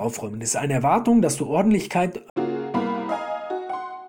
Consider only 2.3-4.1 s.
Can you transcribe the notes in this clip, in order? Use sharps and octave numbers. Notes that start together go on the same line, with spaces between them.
C#3 A#3 F4 F#4 G#4
C2 A#3 B3 F5 B5
D#5 F5 G#5 A#5
F#4
F#5 C6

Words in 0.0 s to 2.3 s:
aufräumen. Das ist eine Erwartung, dass du Ordentlichkeit,